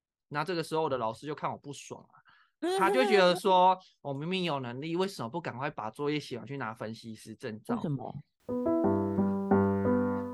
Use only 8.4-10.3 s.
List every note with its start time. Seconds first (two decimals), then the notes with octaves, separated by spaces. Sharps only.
8.49 B3
8.66 E4
8.84 G2
9.18 G3
9.51 G2
9.85 B3